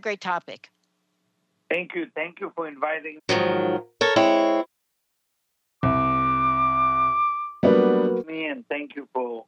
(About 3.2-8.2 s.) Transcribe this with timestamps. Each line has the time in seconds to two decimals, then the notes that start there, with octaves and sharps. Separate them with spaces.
3.29 G#2 D#3 F3 F#3
4.01 A4 A#4 C#5
4.16 G#3 C4 E4 C#5
5.83 C2 D6
7.63 F#3 G3 A#3 B3 D4 B4